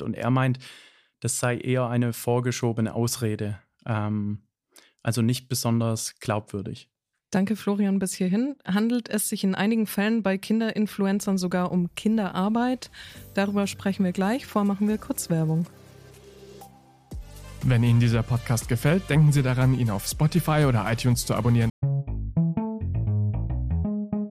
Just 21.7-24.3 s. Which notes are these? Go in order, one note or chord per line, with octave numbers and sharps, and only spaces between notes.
C#3
G#1
E3
A3
F1
A1
G#2
A1
B1
E2
G#3
G#3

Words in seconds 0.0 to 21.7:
Und er meint, das sei eher eine vorgeschobene Ausrede. Ähm, also nicht besonders glaubwürdig. Danke, Florian, bis hierhin. Handelt es sich in einigen Fällen bei Kinderinfluencern sogar um Kinderarbeit? Darüber sprechen wir gleich. Vor machen wir kurz Werbung. Wenn Ihnen dieser Podcast gefällt, denken Sie daran, ihn auf Spotify oder iTunes zu abonnieren,